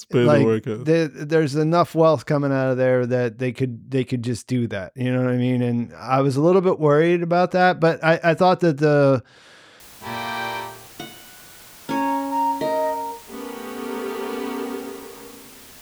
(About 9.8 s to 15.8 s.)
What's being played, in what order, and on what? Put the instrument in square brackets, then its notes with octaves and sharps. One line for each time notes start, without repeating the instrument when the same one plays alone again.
[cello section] A#2 G4 [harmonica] A3 A#3 E4 [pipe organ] G5
[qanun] F#5
[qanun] C#4 C#5 [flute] A#5
[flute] A#5
[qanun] A#4 [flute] D#5
[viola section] A3 B3 C#4 G4 A#4